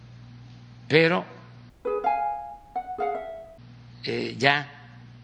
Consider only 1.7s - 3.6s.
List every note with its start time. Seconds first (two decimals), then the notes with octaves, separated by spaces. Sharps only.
1.85 G#4 B4
2.04 F5 G#5
2.76 F#5
2.98 G#4 F5 F#5
3.15 E5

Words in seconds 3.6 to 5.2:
eh, ya